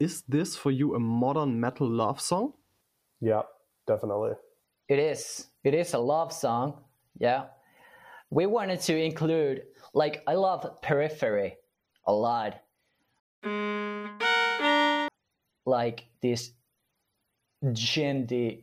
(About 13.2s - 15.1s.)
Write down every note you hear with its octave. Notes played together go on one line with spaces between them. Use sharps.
G#3
A#4 F#5
D4 A#5